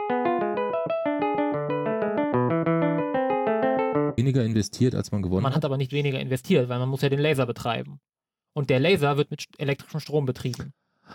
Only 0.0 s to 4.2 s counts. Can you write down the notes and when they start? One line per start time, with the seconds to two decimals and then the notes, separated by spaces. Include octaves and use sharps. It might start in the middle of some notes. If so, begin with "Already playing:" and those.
Already playing: G#4
0.10 B3
0.25 F4
0.41 G#3
0.57 B4
0.73 E5
0.90 E5
1.06 D4
1.22 G#4
1.38 D4
1.54 D3
1.70 B4
1.86 A3
2.02 G#3
2.18 D4
2.34 B2
2.50 E3
2.66 E3
2.82 D4
2.98 B4
3.14 C4
3.30 G#4
3.47 A3
3.63 C4
3.79 A4
3.95 D3